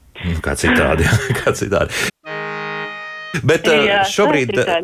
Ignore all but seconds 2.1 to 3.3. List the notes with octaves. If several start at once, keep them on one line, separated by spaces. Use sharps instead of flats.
D#3 G#3 D#5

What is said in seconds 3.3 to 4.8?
Bet jā, šobrīd